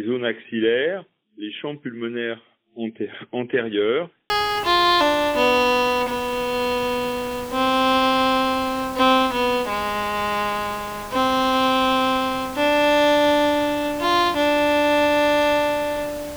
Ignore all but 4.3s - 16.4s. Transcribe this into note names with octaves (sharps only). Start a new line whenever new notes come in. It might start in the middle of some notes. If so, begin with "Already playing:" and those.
Already playing: G#4
F4
D4
B3
B3
C4
C4
B3
G#3
C4
D4
F4
D4